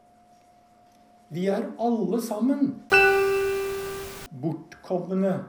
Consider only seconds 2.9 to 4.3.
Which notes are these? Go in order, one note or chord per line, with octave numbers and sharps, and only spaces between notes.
G4 F#6 E7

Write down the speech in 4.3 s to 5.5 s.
bortkomne